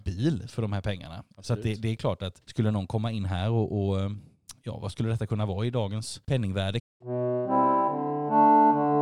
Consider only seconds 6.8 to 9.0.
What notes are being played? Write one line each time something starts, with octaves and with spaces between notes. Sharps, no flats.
B2
G3 C4 E4
D3
A3 D4
D3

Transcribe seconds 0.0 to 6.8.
bil för de här pengarna. Absolut. Så det, det, är klart att skulle någon komma in här och, och ja, vad skulle detta kunna vara i dagens penningvärde?